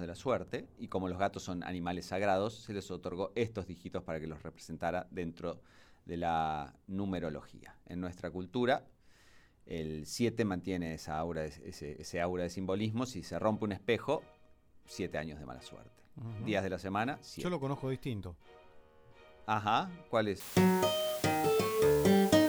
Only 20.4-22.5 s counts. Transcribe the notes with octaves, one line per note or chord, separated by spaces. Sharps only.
F#3
D#5
D#3
A4
A3
D2
G3
D#4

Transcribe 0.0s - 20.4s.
de la suerte, y como los gatos son animales sagrados, se les otorgó estos dígitos para que los representara dentro de la numerología. En nuestra cultura, el 7 mantiene esa aura, ese, ese aura de simbolismo. Si se rompe un espejo, 7 años de mala suerte días de la semana. Yo lo conozco distinto. Ajá, ¿cuál es?